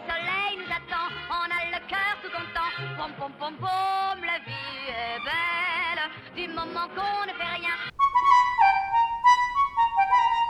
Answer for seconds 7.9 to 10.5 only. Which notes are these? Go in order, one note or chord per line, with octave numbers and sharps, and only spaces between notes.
C#6
B5
C#6
B5
A#5
G5
A#5
B5
C#6
A#5
G5
B5
A#5
A#5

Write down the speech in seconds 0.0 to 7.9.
Pom pom pom pom, la vie est belle. Du moment qu'on ne fait rien,